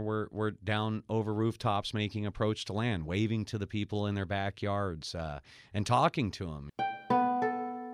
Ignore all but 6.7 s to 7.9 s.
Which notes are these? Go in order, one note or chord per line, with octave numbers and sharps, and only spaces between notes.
G5
B3
A4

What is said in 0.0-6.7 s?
We're we're down over rooftops, making approach to land, waving to the people in their backyards, uh, and talking to them.